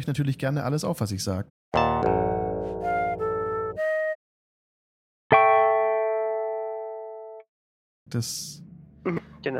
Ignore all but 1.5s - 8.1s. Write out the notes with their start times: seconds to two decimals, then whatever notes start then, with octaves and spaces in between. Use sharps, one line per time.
1.74 D#2 A#2 F#5 A5
2.03 A1 F#2
2.82 F5
3.19 A4
3.76 D#5
5.32 A4 E5 G5 C#6